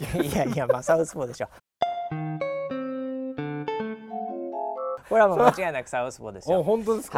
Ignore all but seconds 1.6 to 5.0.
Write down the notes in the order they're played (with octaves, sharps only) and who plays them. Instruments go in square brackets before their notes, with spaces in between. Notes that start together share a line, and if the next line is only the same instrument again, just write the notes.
[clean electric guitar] F5
D#3
C#5
C4
D3
A4
A3
[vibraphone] G#3 A3 A4 F5 F#5
C4 F4 C#5 D#5
G#4 E5 F5 G#5 A5
C5 C#6 D6 E6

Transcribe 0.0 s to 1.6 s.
いやいやまあサウスポーでしょ。